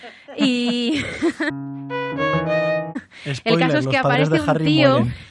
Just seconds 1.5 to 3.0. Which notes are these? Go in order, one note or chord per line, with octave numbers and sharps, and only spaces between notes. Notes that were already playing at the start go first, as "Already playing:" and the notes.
Already playing: C#3
B4
C#3
D#3 C#5
E3
D#5